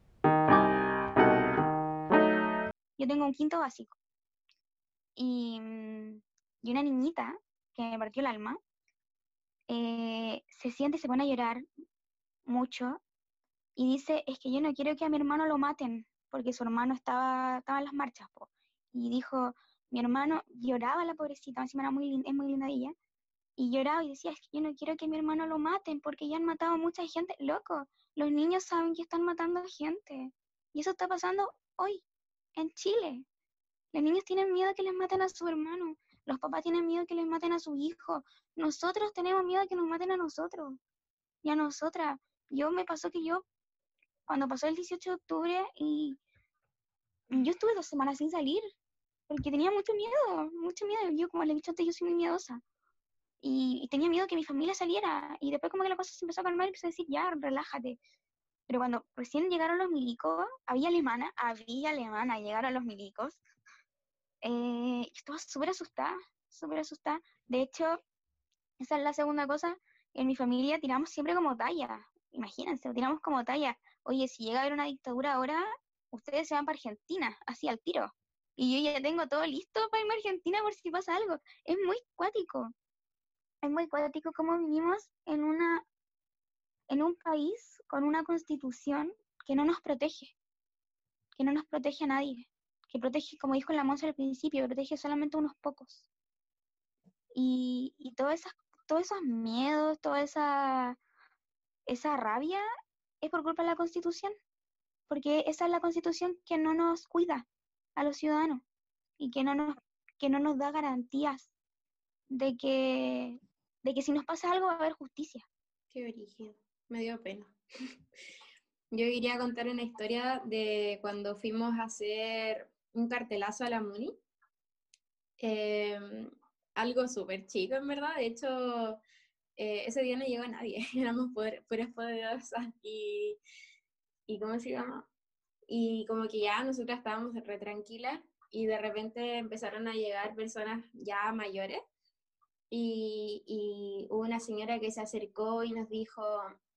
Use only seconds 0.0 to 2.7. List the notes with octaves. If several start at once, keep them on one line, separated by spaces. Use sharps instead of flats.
D#3
C2 G3 D#4 G#5 D6
C2 B2 D#4 F#4 A4 F#5
D#3
F#3 A3 D#4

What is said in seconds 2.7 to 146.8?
yo tengo un quinto básico. Mm, y, una niñita que me partió el alma eh, se siente y se pone a llorar mucho y dice, es que yo no quiero que a mi hermano lo maten, porque su hermano estaba, estaba en las marchas. Y dijo, mi hermano lloraba la pobrecita, encima era muy, es muy linda ella, y lloraba y decía, es que yo no quiero que mi hermano lo maten, porque ya han matado a mucha gente. Loco, los niños saben que están matando gente. Y eso está pasando hoy, en Chile. Los niños tienen miedo que les maten a su hermano. Los papás tienen miedo que les maten a su hijo. Nosotros tenemos miedo que nos maten a nosotros y a nosotras. yo me pasó que yo, cuando pasó el 18 de octubre, y yo estuve dos semanas sin salir, porque tenía mucho miedo, mucho miedo. Yo, como le he dicho antes, yo soy muy miedosa. Y, tenía miedo que mi familia saliera. Y después como que la cosa se empezó a calmar y empecé a decir, ya, relájate. Pero cuando recién llegaron los milicos, había alemana, había alemana, llegaron los milicos. Eh, estaba súper asustada, súper asustada. De hecho, esa es la segunda cosa. En mi familia tiramos siempre como talla. Imagínense, tiramos como talla. Oye, si llega a haber una dictadura ahora, ustedes se van para Argentina, así al tiro. Y yo ya tengo todo listo para irme a Argentina por si pasa algo. Es muy cuático. Es muy cuático cómo vivimos en una en un país con una constitución que no nos protege, que no nos protege a nadie, que protege, como dijo la Monza al principio, protege solamente unos pocos. Y, y todas esas, todos esos miedos, toda esa, esa rabia es por culpa de la constitución, porque esa es la constitución que no nos cuida a los ciudadanos y que no nos, que no nos da garantías de que, de que si nos pasa algo va a haber justicia. Qué origen me dio pena. Yo quería contar una historia de cuando fuimos a hacer un cartelazo a la Muni. Em, algo súper chico, en verdad. De hecho, eh, ese día no llegó nadie. Éramos puras poderosas. Y, y, ¿cómo se llama? Y como que ya nosotras estábamos re tranquilas y de repente empezaron a llegar personas ya mayores. Y, y hubo una señora que se acercó y nos dijo,